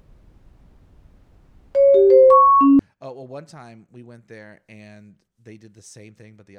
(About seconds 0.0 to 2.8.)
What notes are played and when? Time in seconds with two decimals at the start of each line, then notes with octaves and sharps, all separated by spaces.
1.75 C#5
1.94 G4
2.10 C5
2.30 C#6
2.61 C#4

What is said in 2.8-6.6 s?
Oh well, one time we went there and they did the same thing, but the